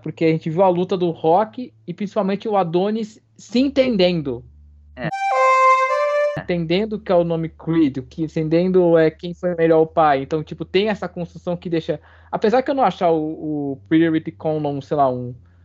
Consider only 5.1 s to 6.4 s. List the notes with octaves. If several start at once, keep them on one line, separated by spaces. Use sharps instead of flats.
G5
C5
D5
D5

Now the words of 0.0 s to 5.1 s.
Porque a gente viu a luta do Rock e principalmente o Adonis se entendendo. É.